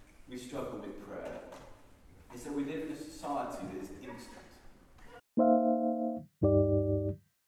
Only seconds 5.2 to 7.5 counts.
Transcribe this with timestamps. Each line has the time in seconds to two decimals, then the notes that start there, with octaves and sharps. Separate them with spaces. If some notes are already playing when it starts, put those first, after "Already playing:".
5.37 A#3 D#4 C5 E5 F5
6.41 D2 G2 D#4 G4 D5